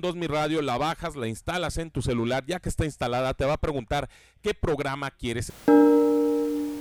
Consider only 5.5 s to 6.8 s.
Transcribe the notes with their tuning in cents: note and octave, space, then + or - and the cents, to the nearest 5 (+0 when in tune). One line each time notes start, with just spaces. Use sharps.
D4 +0 A#4 +0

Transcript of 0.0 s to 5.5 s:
2 Mi Radio, la bajas, la instalas en tu celular, ya que está instalada, te va a preguntar qué programa quieres